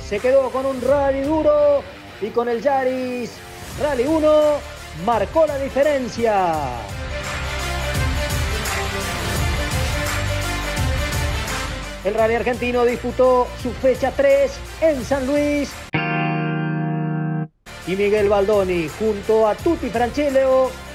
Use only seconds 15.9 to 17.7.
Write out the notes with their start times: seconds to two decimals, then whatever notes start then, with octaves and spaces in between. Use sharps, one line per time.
15.94 D#3 F#3 A#3 F4 G4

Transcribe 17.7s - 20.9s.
y Miguel Baldoni junto a Tutti Franchello